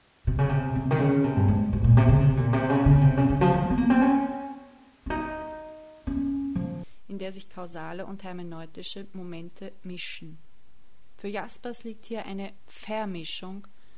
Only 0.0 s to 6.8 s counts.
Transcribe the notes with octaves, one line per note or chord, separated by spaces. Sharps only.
C3
C#3
C3
C3
D#3
C#3
C3
G2
G#2
G#2
A#2
C3
C#3
C3
A#2
C3
C#3
C#3
C3
C#3
C#3
F3
F3
C4
A#3
C4
C#4
C#4
D#4
C#4
F3